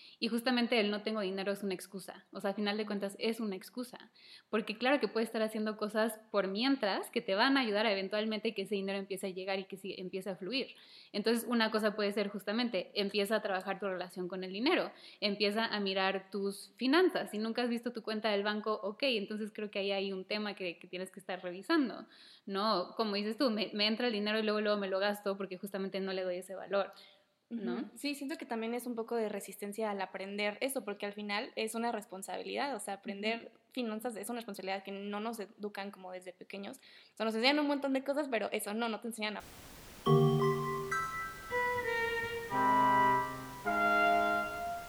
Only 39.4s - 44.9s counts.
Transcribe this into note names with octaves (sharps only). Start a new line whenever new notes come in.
D3 D#3 A#3 G4 C#6 G7
G4 C6 B6
E6 G6 B6
B4
A#4
C3 G#3 C4 G4 B5
G#3 D#4 F5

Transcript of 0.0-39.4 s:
Y justamente el no tengo dinero es una excusa. O sea, a final de cuentas es una excusa. Porque claro que puedes estar haciendo cosas por mientras que te van a ayudar a eventualmente que ese dinero empiece a llegar y que empiece a fluir. Entonces, una cosa puede ser justamente, empieza a trabajar tu relación con el dinero, empieza a mirar tus finanzas. Si nunca has visto tu cuenta del banco, ok, entonces creo que ahí hay un tema que, que tienes que estar revisando, ¿no? Como dices tú, me, me entra el dinero y luego, luego me lo gasto porque justamente no le doy ese valor. ¿No? Sí, siento que también es un poco de resistencia al aprender eso, porque al final es una responsabilidad, o sea, aprender finanzas es una responsabilidad que no nos educan como desde pequeños. O sea, nos enseñan un montón de cosas, pero eso no, no te enseñan a